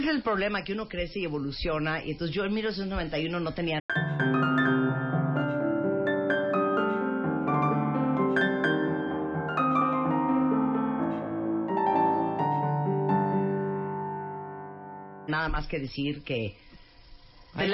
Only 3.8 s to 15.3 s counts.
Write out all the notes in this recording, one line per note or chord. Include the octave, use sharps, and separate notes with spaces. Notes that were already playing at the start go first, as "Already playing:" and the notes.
G6
D2 A6
C3 G6
D#6
C3 F6
A6
C3 G6
C3
D2
D4 F6
A2
G3
D4 A6
D4 G6
G3 D#6
A3 F6
C4
D#2
D3 D6
C6
D6
A3
C4
G3 C6
G6
G3 A6
D#3 G6
D#2
D#2
D#2
F6
C4 D#6
D6
C4
C6
D#2
A#5
C4
A3
A3
A1
A2
A2
G3 A#5
A5
G5
A1 A5
A1
D3 A#5
D3
G3
G2 A5
G3